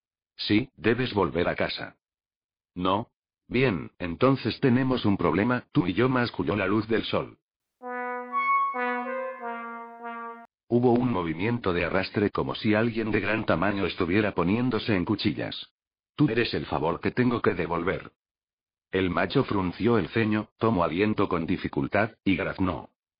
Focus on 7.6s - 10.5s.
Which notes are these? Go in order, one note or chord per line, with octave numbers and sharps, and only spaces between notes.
B3
C#6
B3
C5
A#3
A#3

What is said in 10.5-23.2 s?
Hubo un movimiento de arrastre como si alguien de gran tamaño estuviera poniéndose en cuchillas. Tú eres el favor que tengo que devolver. El macho frunció el ceño, tomó aliento con dificultad, y graznó.